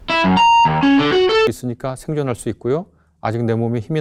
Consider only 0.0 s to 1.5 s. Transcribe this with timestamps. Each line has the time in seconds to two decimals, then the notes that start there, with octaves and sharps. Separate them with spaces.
0.10 E4
0.24 F#2
0.37 A#5
0.65 D#2
0.83 C#4
0.98 D3
1.12 F#4
1.29 A4